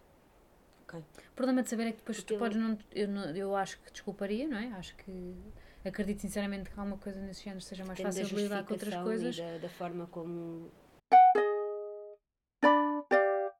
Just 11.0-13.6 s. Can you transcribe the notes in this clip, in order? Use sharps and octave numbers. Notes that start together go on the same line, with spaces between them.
F#5 G5
G#4 D#5
D4 D5 B5
G4 D5 F5